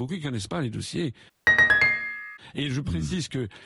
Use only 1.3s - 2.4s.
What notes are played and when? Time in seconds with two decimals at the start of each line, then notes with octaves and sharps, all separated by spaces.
1.47 A#6
1.58 A#6
1.70 G#6
1.81 C7